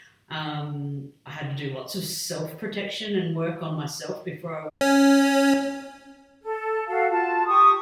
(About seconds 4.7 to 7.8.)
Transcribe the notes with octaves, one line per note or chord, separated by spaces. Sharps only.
C#4
A4
F#4 A4 F5
F4 A5
G4 C#6 D#6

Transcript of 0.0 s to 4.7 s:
Um, I had to do lots of self protection and work on myself before I